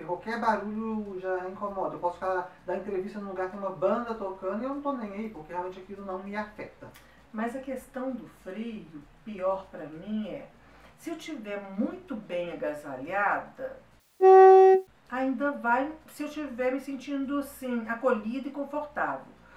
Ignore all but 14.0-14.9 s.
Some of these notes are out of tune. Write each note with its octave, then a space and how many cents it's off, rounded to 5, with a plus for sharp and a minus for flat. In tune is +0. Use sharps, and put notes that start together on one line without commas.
F#4 +45